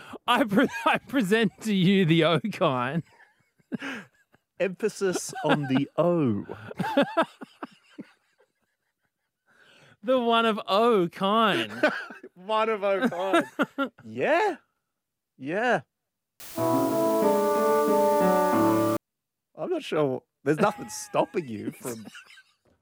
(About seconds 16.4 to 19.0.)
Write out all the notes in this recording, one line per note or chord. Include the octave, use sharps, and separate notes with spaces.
B2 E4
C#3
A3 E4
A3
G#3 D4
A3
G#3 D4
F#3
A2